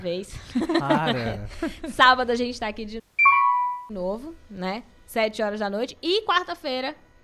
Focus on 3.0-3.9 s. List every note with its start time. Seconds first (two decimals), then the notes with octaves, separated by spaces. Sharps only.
3.19 D7
3.25 C#6
3.32 B5